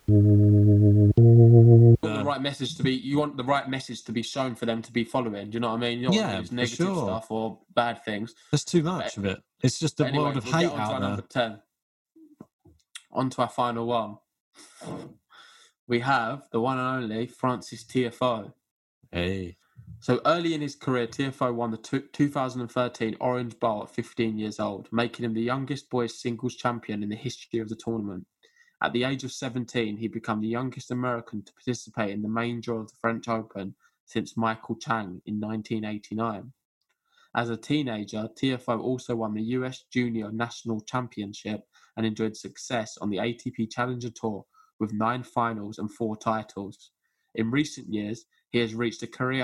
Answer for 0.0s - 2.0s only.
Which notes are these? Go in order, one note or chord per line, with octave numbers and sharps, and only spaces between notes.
G#2
A#2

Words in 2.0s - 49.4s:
want uh, the right message to be. You want the right message to be shown for them to be following. Do you know what I mean? You yeah, want negative sure. stuff or bad things. There's too much but, of it. It's just a anyway, world of we'll hate out there. Number ten. On to our final one. We have the one and only Frances Tiafoe. Hey. So early in his career, Tiafoe won the 2013 Orange Bowl at 15 years old, making him the youngest boys singles champion in the history of the tournament. At the age of 17, he became the youngest American to participate in the main draw of the French Open since Michael Chang in 1989. As a teenager, Tiafoe also won the US Junior National Championship and enjoyed success on the ATP Challenger Tour with nine finals and four titles. In recent years, he has reached a career